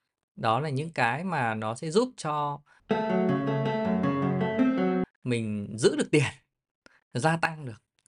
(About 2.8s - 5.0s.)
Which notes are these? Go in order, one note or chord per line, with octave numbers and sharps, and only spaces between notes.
A3
F#3
C#3
A3
A3
F#2
C#3
F#2
A3
C4
F#3